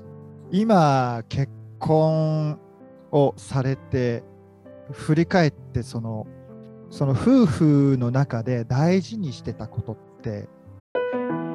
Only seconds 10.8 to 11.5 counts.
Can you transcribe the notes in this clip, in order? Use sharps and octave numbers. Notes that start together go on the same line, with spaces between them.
B4
B3
E3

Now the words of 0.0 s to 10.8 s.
今結婚をされて振り返ってそのその夫婦の中で大事にしてたことって